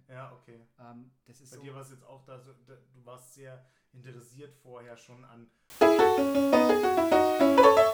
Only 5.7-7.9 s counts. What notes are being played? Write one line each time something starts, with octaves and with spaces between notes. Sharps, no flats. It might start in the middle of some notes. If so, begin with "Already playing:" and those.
E4 G#4
F#4 A4
C#4
C#4
B3 D#4
G#4
F#4
E4
D#4 F#4
C#4 E4
B4
A4 C#5
E5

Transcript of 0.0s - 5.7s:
Ja, okay. Ähm, das ist Bei so, dir war es jetzt auch da, so, da, du warst sehr interessiert vorher schon an